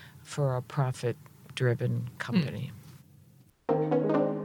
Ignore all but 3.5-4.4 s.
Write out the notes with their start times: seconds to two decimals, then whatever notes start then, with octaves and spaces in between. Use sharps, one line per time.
3.69 D#3 A#3 C4
3.91 B3 C#4
4.03 G#3
4.09 D#4
4.14 C4 D4